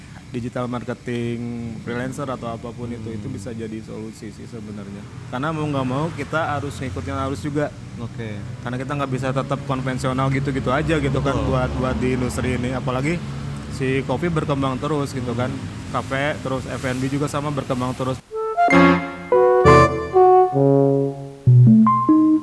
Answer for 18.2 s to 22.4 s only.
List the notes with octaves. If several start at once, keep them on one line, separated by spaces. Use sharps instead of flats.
A4
F5
F2 F3 C#4 C7
F#4 B4
E2 A2 C3 D5 C6
F#4
C#3
B2
A3
C6
D#4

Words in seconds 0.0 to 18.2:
digital marketing freelancer atau apa pun itu itu bisa jadi solusi sih sebenarnya. Karena mau nggak mau kita harus ngikutin arus juga. Oke. karena kita nggak bisa tetap konvensional gitu-gitu aja gitu kan buat buat di industri ini. Apalagi si kopi berkembang terus gitu kan. Kafe terus F&B juga sama berkembang terus.